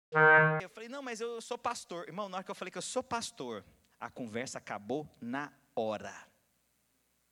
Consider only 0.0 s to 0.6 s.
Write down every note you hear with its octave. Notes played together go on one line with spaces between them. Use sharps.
D#3